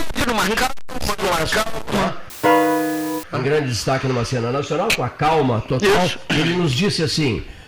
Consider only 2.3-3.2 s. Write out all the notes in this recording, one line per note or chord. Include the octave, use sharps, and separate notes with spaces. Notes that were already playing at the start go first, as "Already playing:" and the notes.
D#3 B4 F5